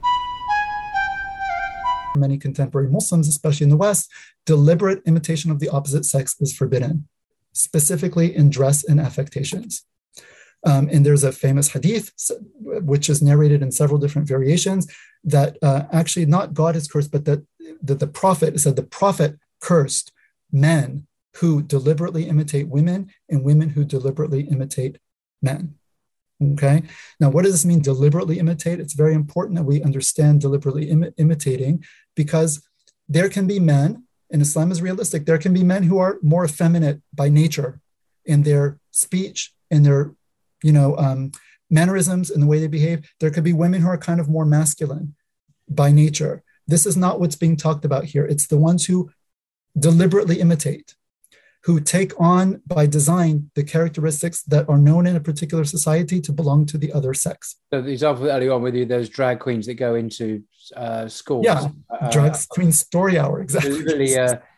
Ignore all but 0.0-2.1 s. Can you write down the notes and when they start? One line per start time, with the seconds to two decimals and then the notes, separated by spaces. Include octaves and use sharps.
0.03 B5
0.48 G#5
0.93 G5
1.39 G5
1.49 F5
1.59 G5
1.84 B5